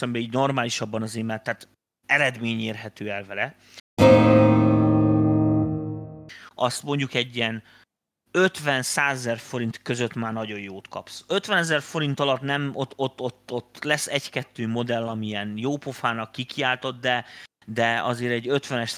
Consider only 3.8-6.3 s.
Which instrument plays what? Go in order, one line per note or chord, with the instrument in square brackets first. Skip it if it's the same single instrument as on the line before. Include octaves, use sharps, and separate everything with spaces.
[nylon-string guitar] D#2 A2 D#3 C4 D#4 C5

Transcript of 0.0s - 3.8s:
amiben így normálisabban azért, mert tehát eredmény érhető el vele,